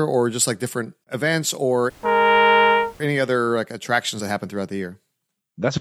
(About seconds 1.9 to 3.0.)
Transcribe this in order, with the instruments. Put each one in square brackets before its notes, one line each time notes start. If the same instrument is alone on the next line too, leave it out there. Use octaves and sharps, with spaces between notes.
[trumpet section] G#3 A#4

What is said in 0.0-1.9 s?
or just like different events or